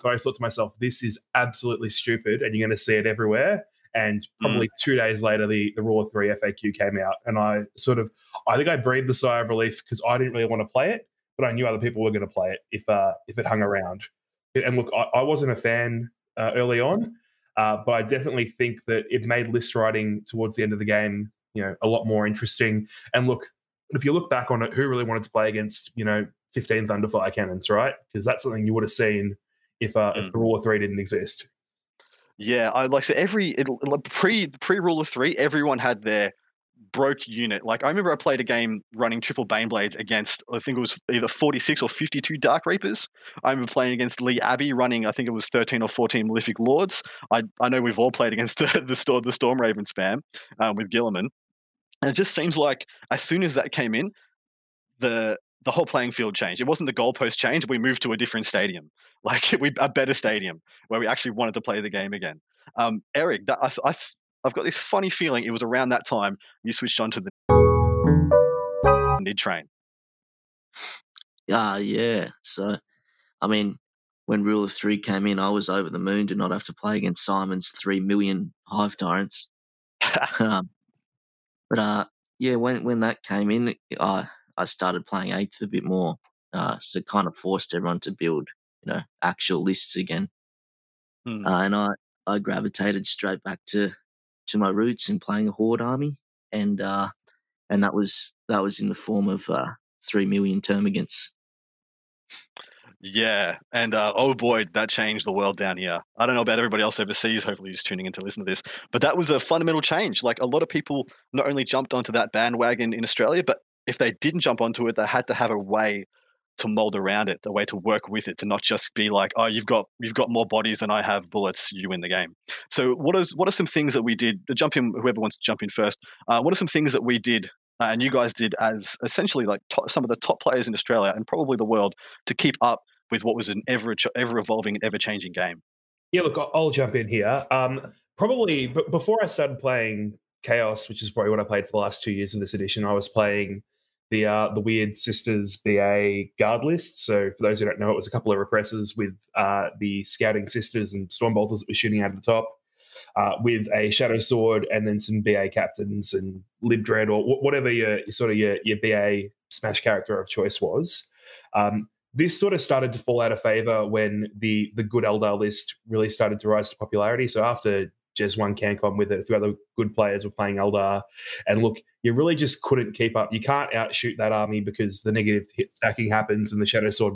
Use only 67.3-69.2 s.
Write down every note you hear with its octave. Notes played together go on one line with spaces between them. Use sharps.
E2 G#2 B2 G#4 B4 C#6
E2 D3
B4 D5
C#2 G#4 C#5 G5 B5 D#6